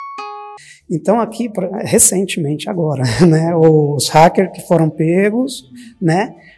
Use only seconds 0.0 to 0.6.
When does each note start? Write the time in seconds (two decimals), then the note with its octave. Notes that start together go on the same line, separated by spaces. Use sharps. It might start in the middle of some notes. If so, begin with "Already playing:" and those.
Already playing: C#6
0.18 G#4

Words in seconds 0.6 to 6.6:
Então aqui recentemente agora, né, os hackers que foram pegos, né,